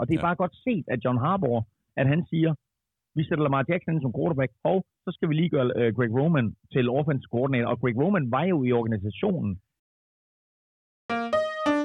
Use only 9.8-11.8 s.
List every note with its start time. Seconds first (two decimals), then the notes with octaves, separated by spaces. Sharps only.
11.10 A#3
11.33 D#5
11.66 D4